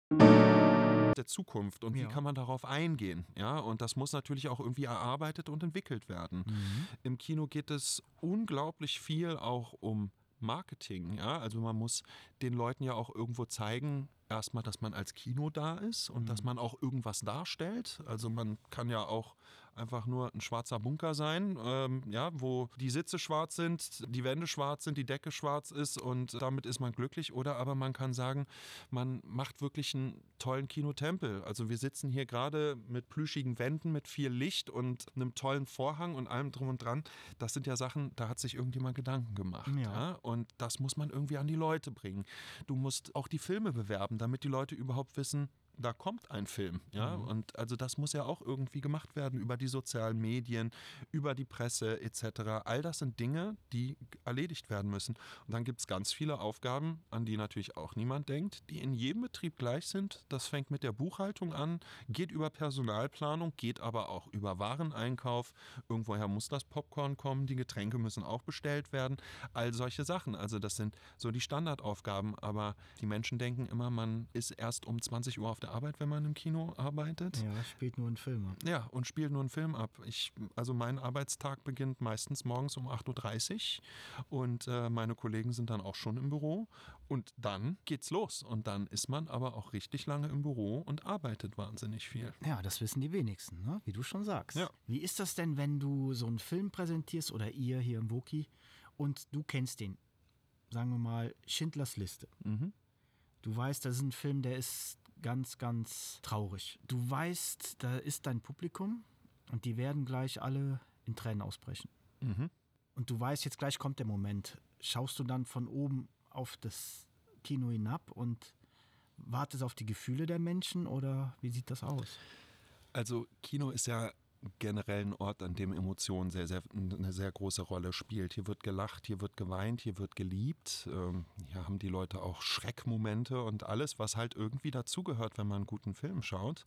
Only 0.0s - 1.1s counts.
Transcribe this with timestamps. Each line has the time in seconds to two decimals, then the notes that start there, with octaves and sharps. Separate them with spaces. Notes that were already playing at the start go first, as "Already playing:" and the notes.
0.11 D#3
0.19 A#2 D3 F#3 A3 D#4
0.43 D3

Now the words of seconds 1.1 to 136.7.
der Zukunft und Ja. wie kann man darauf eingehen? Ja, und das muss natürlich auch irgendwie erarbeitet und entwickelt werden. Im Kino geht es unglaublich viel auch um Marketing, ja, also man muss den Leuten ja auch irgendwo zeigen, erstmal, dass man als Kino da ist und dass man auch irgendwas darstellt. Also man kann ja auch einfach nur ein schwarzer Bunker sein, ähm, ja, wo die Sitze schwarz sind, die Wände schwarz sind, die Decke schwarz ist und damit ist man glücklich. Oder aber man kann sagen, man macht wirklich einen tollen Kinotempel. Also wir sitzen hier gerade mit plüschigen Wänden, mit viel Licht und einem tollen Vorhang und allem drum und dran. Das sind ja Sachen, da hat sich irgendjemand Gedanken gemacht. Ja. Ja. Und das muss man irgendwie an die Leute bringen. Du musst auch die Filme bewerben, damit die Leute überhaupt wissen, da kommt ein Film. Ja? Und also das muss ja auch irgendwie gemacht werden über die sozialen Medien, über die Presse etc. All das sind Dinge, die erledigt werden müssen. Und dann gibt es ganz viele Aufgaben, an die natürlich auch niemand denkt, die in jedem Betrieb gleich sind. Das fängt mit der Buchhaltung an, geht über Personalplanung, geht aber auch über Wareneinkauf. Irgendwoher muss das Popcorn kommen, die Getränke müssen auch bestellt werden. All solche Sachen. Also das sind so die Standardaufgaben. Aber die Menschen denken immer, man ist erst um 20 Uhr auf der Arbeit, wenn man im Kino arbeitet. Ja, spielt nur einen Film ab. Ja, und spielt nur einen Film ab. Ich, also mein Arbeitstag beginnt meistens morgens um 8.30 Uhr und äh, meine Kollegen sind dann auch schon im Büro. Und dann geht's los. Und dann ist man aber auch richtig lange im Büro und arbeitet wahnsinnig viel. Ja, das wissen die wenigsten, ne? wie du schon sagst. Ja. Wie ist das denn, wenn du so einen Film präsentierst oder ihr hier im Woki und du kennst den, sagen wir mal, Schindlers Liste. Du weißt, das ist ein Film, der ist ganz, ganz traurig. Du weißt, da ist dein Publikum und die werden gleich alle in Tränen ausbrechen. Und du weißt, jetzt gleich kommt der Moment. Schaust du dann von oben auf das Kino hinab und wartest auf die Gefühle der Menschen oder wie sieht das aus? Also Kino ist ja generell ein Ort, an dem Emotionen sehr, sehr, eine sehr große Rolle spielt. Hier wird gelacht, hier wird geweint, hier wird geliebt. Ähm, hier haben die Leute auch Schreckmomente und alles, was halt irgendwie dazugehört, wenn man einen guten Film schaut.